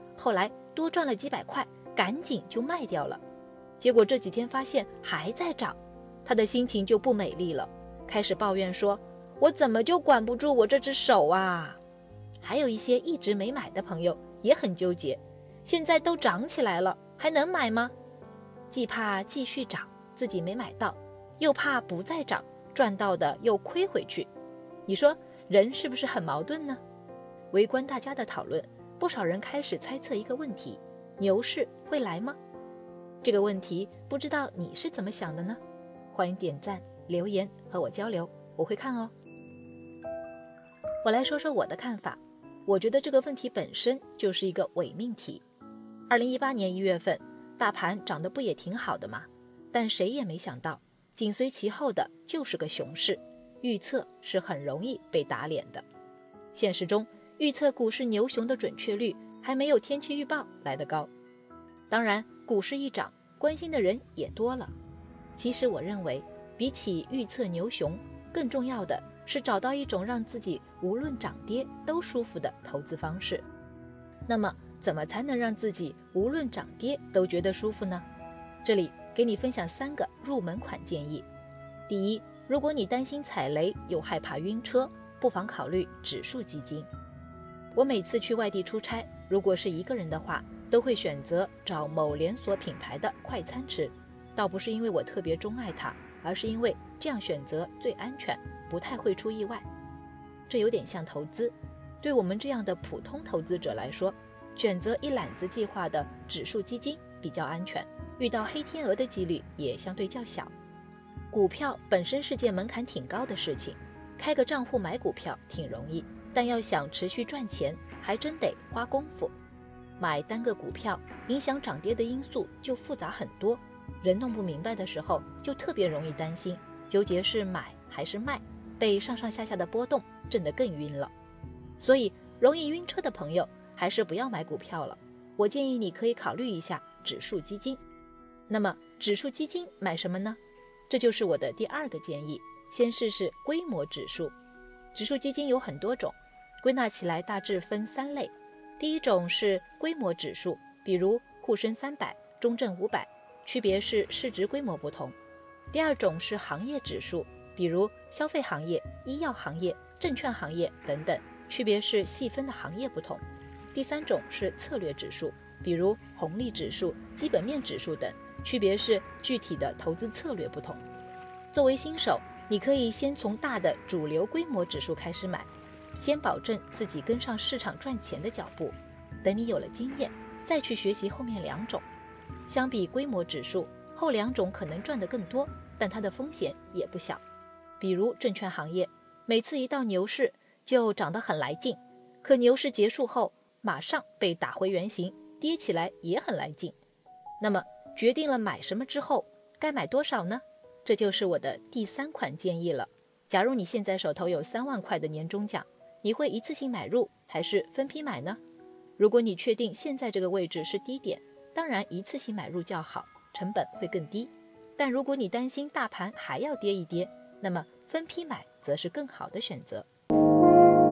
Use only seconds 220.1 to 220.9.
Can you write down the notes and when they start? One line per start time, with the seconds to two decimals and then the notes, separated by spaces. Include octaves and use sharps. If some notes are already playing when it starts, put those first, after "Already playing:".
Already playing: G#2 D#3 A#3
220.39 F4